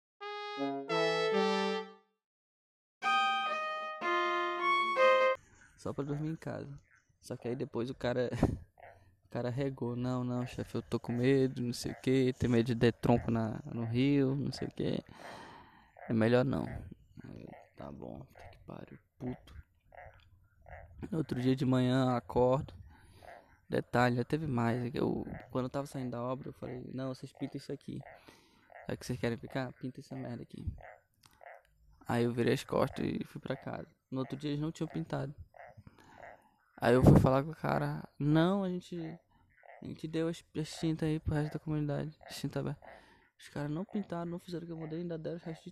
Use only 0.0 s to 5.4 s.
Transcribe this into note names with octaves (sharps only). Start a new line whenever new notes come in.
G#4
C#3
E3 A4 E5
G3 G4
G5 D#6
D#5
F4 D#5
C#6
C5 D#5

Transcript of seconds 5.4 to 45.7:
Só pra dormir em casa. Só que aí depois o cara. O cara regou, não, não, chefe, eu tô com medo, não sei o que, tem medo de der tronco na, no rio, não sei o que. É melhor não. tá bom, tá que pariu, puto. Outro dia de manhã acordo. Detalhe, já teve mais. Eu, quando eu tava saindo da obra, eu falei, não, vocês pintam isso aqui. É que vocês querem ficar? Pinta essa merda aqui. Aí eu virei as costas e fui pra casa. No outro dia eles não tinham pintado. Aí eu fui falar com o cara, não, a gente. A gente deu as, as tintas aí pro resto da comunidade. Tinta aberta. Os caras não pintaram, não fizeram o que eu mandei, ainda deram o resto de